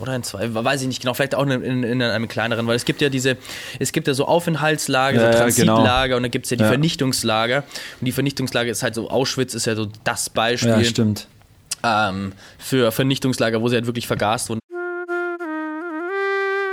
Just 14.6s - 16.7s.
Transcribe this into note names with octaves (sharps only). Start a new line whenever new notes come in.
F4
F4
F4
D#4
F4
D#4
F4
G4